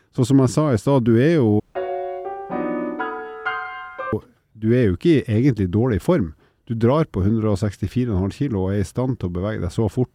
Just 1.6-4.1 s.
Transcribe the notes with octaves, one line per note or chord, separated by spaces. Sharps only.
F#4 B4 C#5 F5
G4
F3 F#3 B3 D4 D#4
A4 F#5 B5 D#6 F6 G#6
F#5 C6 D#6 F6 G6 C7
C5 D6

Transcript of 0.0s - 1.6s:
Så som jeg sa i stad, du